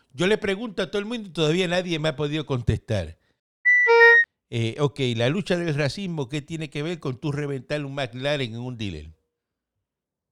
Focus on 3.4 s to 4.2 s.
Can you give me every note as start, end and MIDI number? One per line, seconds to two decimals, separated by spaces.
3.66 3.87 95
3.88 4.09 70
4.00 4.20 94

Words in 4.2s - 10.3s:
Eh, ok, la lucha del racismo, ¿qué tiene que ver con tú reventar un McLaren en un dealer?